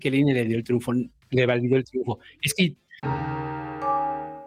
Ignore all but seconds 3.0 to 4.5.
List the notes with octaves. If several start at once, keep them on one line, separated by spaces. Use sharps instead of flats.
D#2 C#3 A#5
C#5 G#5 D6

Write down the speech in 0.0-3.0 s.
que el INE le dio el triunfo, le validó el triunfo. Es que